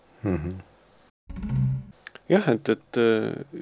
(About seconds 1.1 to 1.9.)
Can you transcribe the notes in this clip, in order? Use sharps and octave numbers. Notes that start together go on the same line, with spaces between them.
C#4
F#3
G#3
C3
G3